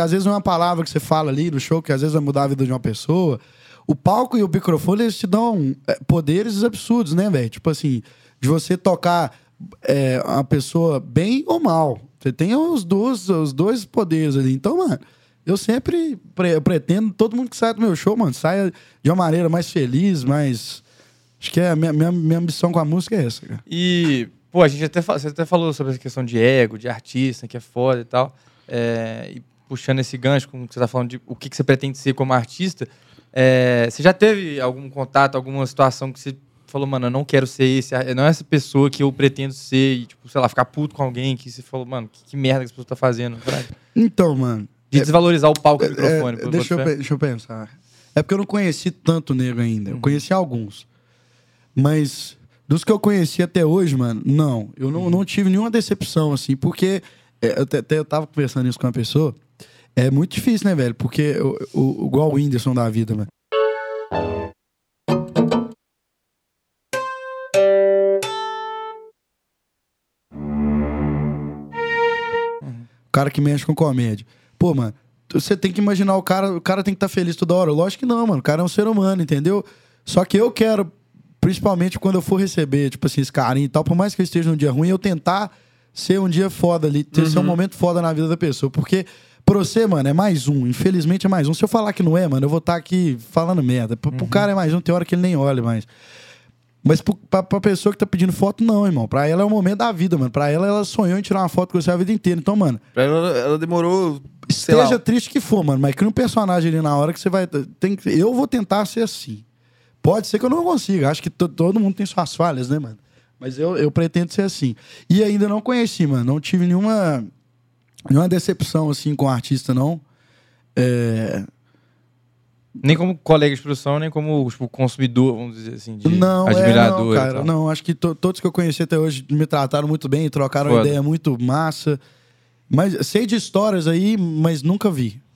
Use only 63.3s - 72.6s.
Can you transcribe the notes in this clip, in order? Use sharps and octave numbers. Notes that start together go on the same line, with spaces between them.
A4 C#5 F#6
E2 G2 G#3 A5
D#2 F#3 A5 A#5 C6 D#6
D#3 E3 A3 A#3 D4
A3 A#3 C4 D#4 A4 B4
C5
G3
A4
D2
A#4